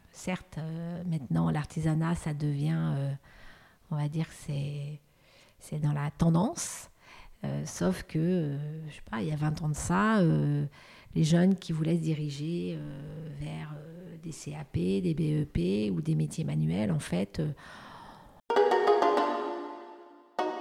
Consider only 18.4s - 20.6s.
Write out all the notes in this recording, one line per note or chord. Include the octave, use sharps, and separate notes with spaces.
A#4
G#4 B4
F#4 A#4
F4 G#4
D4 F4
D4 F4
D#4 F#4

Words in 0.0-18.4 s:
certes maintenant l'artisanat ça devient, on va dire c'est dans la tendance. Euh, sauf que, euh, je sais pas, il y a 20 ans de ça, euh, les jeunes qui voulaient se diriger vers des CAP, des BEP ou des métiers manuels, en fait,